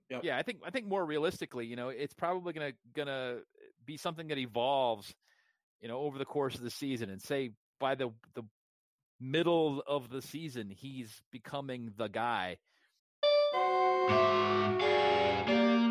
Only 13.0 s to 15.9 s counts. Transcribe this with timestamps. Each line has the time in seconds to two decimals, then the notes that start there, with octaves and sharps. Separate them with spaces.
13.23 D5
13.53 F#4 C5 F#5
14.09 G#2 E5 D6
14.81 G3 G#4 D5 F5
15.48 A#3 G4 D5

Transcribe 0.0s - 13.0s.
Yep. Yeah, I think I think more realistically, you know, it's probably gonna gonna be something that evolves, you know, over the course of the season, and say by the the middle of the season, he's becoming the guy.